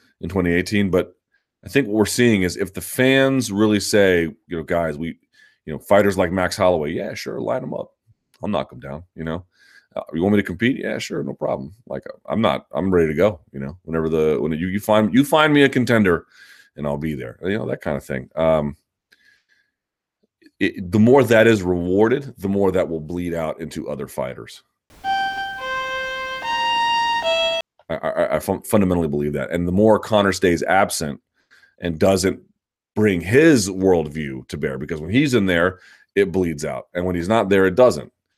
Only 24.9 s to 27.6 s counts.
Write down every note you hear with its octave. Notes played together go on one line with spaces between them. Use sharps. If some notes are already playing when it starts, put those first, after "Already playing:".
G5
C5
A#5
E5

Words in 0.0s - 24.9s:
in 2018. But I think what we're seeing is if the fans really say, you know, guys, we, you know, fighters like Max Holloway, yeah, sure, line them up, I'll knock them down. You know, uh, you want me to compete? Yeah, sure, no problem. Like I'm not, I'm ready to go. You know, whenever the when you, you find you find me a contender and I'll be there. You know that kind of thing. Um, it, the more that is rewarded, the more that will bleed out into other fighters.